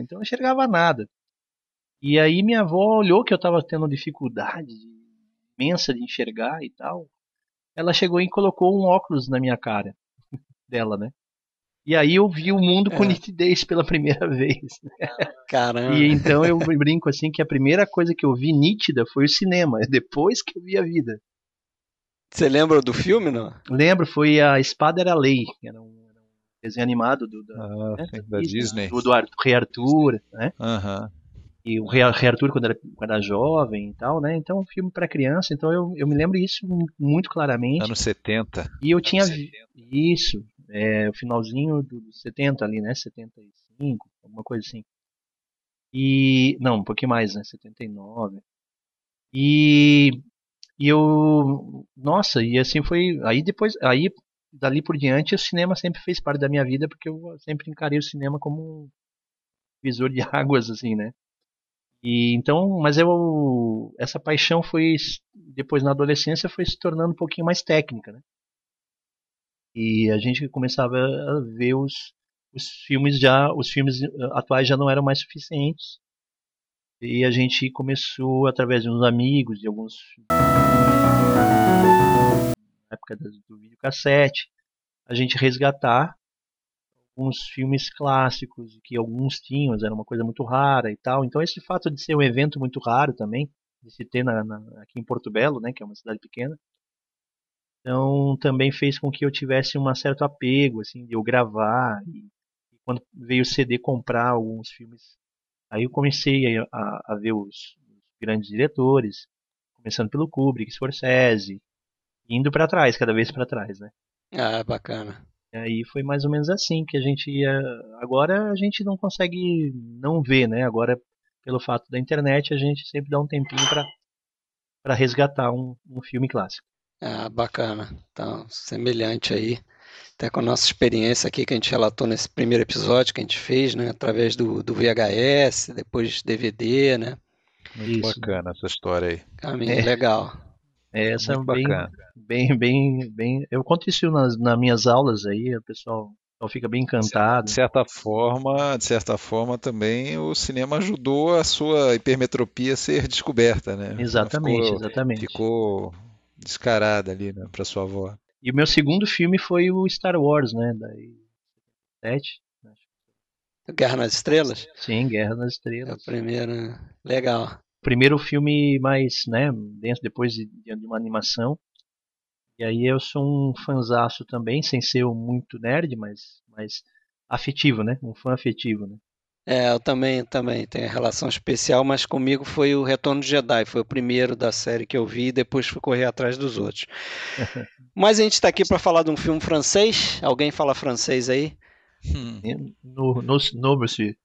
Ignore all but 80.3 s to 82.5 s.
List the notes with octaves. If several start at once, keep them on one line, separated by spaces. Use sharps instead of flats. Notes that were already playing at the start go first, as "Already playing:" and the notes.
Already playing: E2 E5
C#2
C#2
B2
C#4
B1
B2
A2 F#5
A2
F#3
F#4 A5
C#2
B2
E4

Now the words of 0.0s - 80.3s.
Então eu não enxergava nada. E aí minha avó olhou que eu estava tendo dificuldade imensa de enxergar e tal. Ela chegou e colocou um óculos na minha cara dela, né? E aí eu vi o mundo com é. nitidez pela primeira vez. Caramba. E então eu brinco assim que a primeira coisa que eu vi nítida foi o cinema, depois que eu vi a vida. Você lembra do filme, não? Lembro, foi a Espada era Lei, era um, era um desenho animado do, da, ah, né, da Disney. Do, do Rei Arthur, né? Aham. Uhum e o Rei Arthur quando era, quando era jovem e tal, né? Então, um filme para criança, então eu, eu me lembro isso muito claramente. Anos 70. E eu tinha 70. isso, é, o finalzinho dos 70 ali, né? 75, alguma coisa assim. E não, um pouquinho mais, né? 79. E e eu, nossa, e assim foi, aí depois, aí dali por diante o cinema sempre fez parte da minha vida porque eu sempre encarei o cinema como visor de águas, assim, né? E então, mas eu essa paixão foi depois na adolescência foi se tornando um pouquinho mais técnica, né? E a gente começava a ver os, os filmes já, os filmes atuais já não eram mais suficientes. E a gente começou através de uns amigos, de alguns